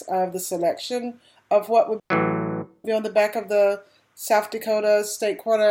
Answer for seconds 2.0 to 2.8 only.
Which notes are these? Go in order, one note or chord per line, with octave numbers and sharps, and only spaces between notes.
A1 E3 F#3